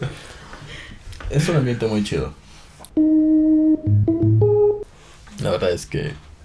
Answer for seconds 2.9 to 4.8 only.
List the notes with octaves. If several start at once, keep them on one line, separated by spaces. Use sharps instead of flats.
D#4
G#2
E4
A2
G#4